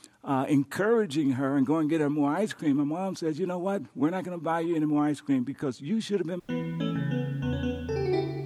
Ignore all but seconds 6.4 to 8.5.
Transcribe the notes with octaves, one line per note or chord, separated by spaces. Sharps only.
E3 B3
A3 C#4
C#3
B3
E2 B3
C#4
B3
C#3 A4
G4
F#4
E4 G4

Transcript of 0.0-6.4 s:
uh, encouraging her and going get her more ice cream, her mom says, You know what? We're not going to buy you any more ice cream because you should have been